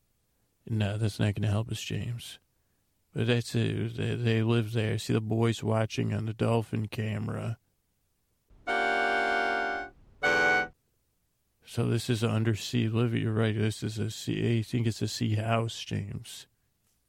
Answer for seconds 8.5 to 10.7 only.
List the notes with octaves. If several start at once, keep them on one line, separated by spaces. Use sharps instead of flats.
A#3 C#4 D4 F4 G4 F#5
E2 G#2 D3 G4 F#5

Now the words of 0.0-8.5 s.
No, that's not going to help us, James. But that's it. They, they live there. See the boys watching on the dolphin camera.